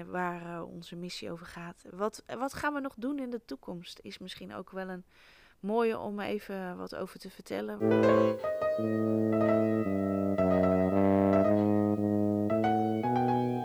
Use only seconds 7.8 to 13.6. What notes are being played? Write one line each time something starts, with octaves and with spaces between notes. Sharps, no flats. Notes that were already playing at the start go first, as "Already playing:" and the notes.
Already playing: A2 G4 A4
B4
C5
C#5
D#5
D#5
A2
E5
D#5
E5
G2
F#2 E5
D#5
E5
G2
E5
G#2 D#5
G#2
A2 E5
F#5
B2 G#5
G5
G#5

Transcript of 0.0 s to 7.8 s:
waar uh, onze missie over gaat. Wat, wat gaan we nog doen in de toekomst? Is misschien ook wel een mooie om even wat over te vertellen.